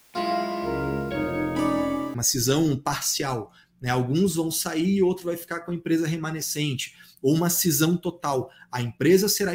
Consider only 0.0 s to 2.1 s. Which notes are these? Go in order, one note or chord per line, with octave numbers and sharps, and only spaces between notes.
F#2 G#3 E4 F4
C#2 A#4
F1 D#4 C#5
C#4 D5 B5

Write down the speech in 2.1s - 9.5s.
uma cisão parcial. Né? Alguns vão sair e outro vai ficar com a empresa remanescente. Ou uma cisão total. A empresa será